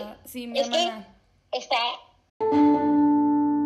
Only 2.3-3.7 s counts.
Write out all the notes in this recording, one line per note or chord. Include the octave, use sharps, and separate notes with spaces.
A4
D4
D4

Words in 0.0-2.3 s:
sea, sí, mi es hermana. que está,